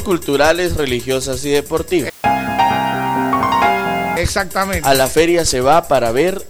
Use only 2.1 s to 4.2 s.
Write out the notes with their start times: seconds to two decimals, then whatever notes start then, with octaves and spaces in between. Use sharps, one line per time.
2.24 C2 F5 G#5
2.48 C2
2.59 G5 A#5
2.70 C2
2.93 C3
3.16 C3
3.33 C#6
3.40 C2 C6
3.52 A#5
3.62 G3 F5 G#5
3.85 F1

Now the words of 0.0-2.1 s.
culturales, religiosas y deportivas.